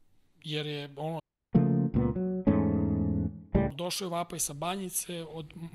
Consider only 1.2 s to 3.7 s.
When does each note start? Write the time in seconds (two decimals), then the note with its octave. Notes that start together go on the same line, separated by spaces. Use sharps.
1.55 C#3 F3 A3 A#3
1.94 C#2 A#2 B3
2.16 F#3
2.47 E2 G#2 A3 C#4
3.55 C#2 A2 G3 G#3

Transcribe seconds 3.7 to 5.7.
došao je vapaj sa banjice od,